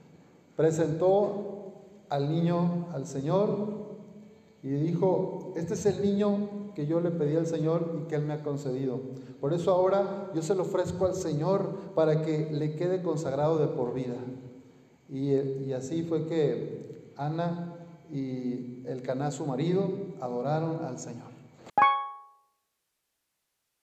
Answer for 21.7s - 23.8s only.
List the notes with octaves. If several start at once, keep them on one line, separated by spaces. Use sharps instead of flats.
G#5 C#6